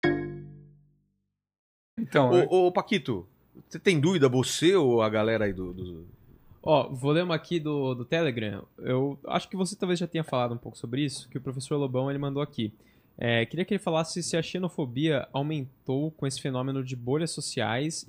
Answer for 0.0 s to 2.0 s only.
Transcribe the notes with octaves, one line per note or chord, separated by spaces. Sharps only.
G1 D3 F4 G#6 A#6 C#7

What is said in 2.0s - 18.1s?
Então, Ô, ô, Paquito, você tem dúvida, você ou a galera aí do... do- Ó, vou ler uma aqui do, do Telegram. Eu acho que você talvez já tenha falado um pouco sobre isso, que o professor Lobão ele mandou aqui. É, queria que ele falasse se a xenofobia aumentou com esse fenômeno de bolhas sociais